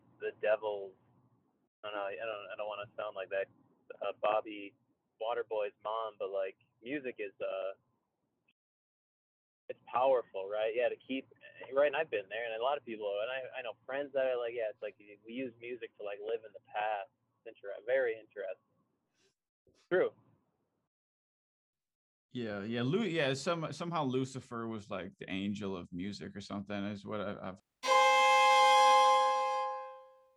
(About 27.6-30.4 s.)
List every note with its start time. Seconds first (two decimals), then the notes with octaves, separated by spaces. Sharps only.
27.84 C5 G#5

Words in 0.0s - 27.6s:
the devil's I don't know, I don't I don't want to sound like that uh, Bobby Waterboy's mom, but like music is uh it's powerful, right? Yeah, to keep right. And I've been there, and a lot of people, and I, I know friends that are like, yeah, it's like we use music to like live in the past. It's inter- very interesting. True. Yeah, yeah, Lu- yeah. Some somehow Lucifer was like the angel of music or something, is what I, I've